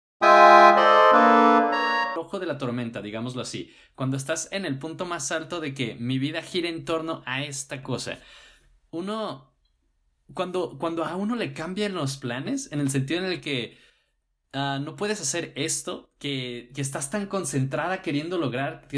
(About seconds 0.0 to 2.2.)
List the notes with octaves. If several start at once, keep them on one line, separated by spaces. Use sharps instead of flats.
G#3 F4 E5 G5 G#5 D#6
A4 C5 D5 D#5
A#3 D4 A4 B4
C#5 A#5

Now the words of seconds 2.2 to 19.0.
ojo de la tormenta, digámoslo así, cuando estás en el punto más alto de que mi vida gira en torno a esta cosa, uno, cuando, cuando a uno le cambian los planes, en el sentido en el que ah, no puedes hacer esto, que, que estás tan concentrada queriendo lograr, que